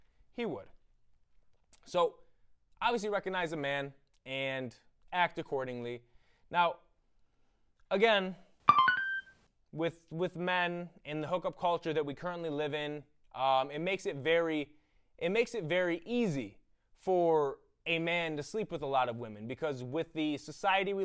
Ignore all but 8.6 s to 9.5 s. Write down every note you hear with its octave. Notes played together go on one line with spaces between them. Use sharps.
D6
C6
F#6
G6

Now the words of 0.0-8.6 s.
He would. So obviously recognize a man and act accordingly. Now, again,